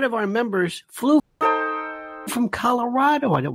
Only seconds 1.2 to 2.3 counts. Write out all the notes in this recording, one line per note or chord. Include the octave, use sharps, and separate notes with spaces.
D#4 A4 C5 G5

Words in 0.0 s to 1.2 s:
of our members flew